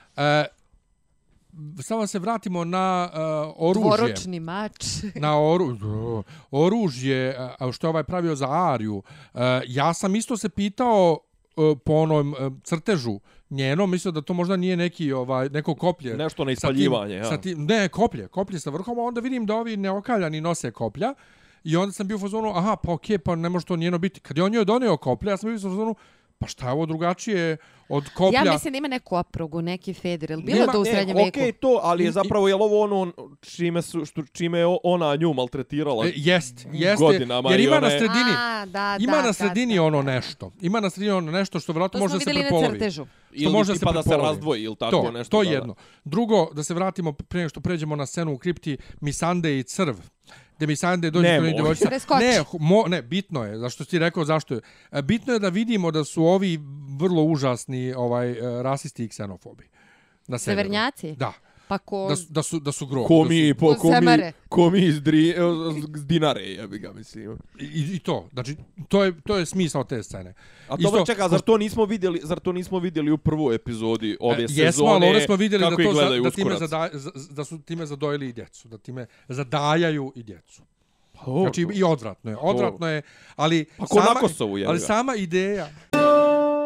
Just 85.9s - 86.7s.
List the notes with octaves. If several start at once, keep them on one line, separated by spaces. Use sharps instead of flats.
D4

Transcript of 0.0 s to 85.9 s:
E, samo se vratimo na uh, oružje. Dvoročni mač. Na oru, oružje, što je ovaj pravio za Ariju. E, ja sam isto se pitao e, po onom crtežu njenom, mislio da to možda nije neki ovaj neko koplje. Nešto na sa tim- ispaljivanje, ja. Sa tim, ne, koplje, koplje sa vrhom, a onda vidim da ovi neokaljani nose koplja. I onda sam bio u fazonu, aha, pa okej, pa ne može to njeno biti. Kad je on njoj donio koplje, ja sam bio u fazonu, pa šta je ovo drugačije od koplja? Ja mislim da ima neku oprugu, neki feder. Ili bilo Nema- to u Ne, srednjem okej veku? to, ali je zapravo, je li ovo ono čime, su, što, čime je ona nju maltretirala? E, jest, jeste, Godinama jer ima ona na je- sredini, A, da, ima da, na sredini da, da, ono da. nešto. Ima na sredini ono nešto što vjerojatno To može smo da se vidjeli na prepolovi. crtežu. Ili može da se da prepolovi. razdvoji ili tako to, nešto. To da, da. jedno. Drugo, da se vratimo prije nego što pređemo na scenu u kripti Misande i Crv. Gde Misande dođe Nemoj. kod djevojčica. Preskoči. Ne, mo, ne, bitno je, zašto si rekao zašto je. E, Bitno je da vidimo da su ovi vrlo užasni ovaj e, rasisti i ksenofobi. Na. Severnjaci? Da. Pa ko... Da su, da su, da su grob. Ko da su, po, ko mi, Semare. ko mi iz, dri, iz dinare, ja bi ga mislim. i, I to. Znači, to je, to je smisao te scene. A dobro, čeka, zar to nismo vidjeli, zar to nismo vidjeli u prvoj epizodi ove E, sezone? Jesmo, ali ovdje smo vidjeli da, to za, da, time zada, za- da su time zadojili i djecu. Da time zadajaju i djecu. O, Znači i odvratno je, odvratno je, ali Pa ko na Kosovu, je li ali sama ideja,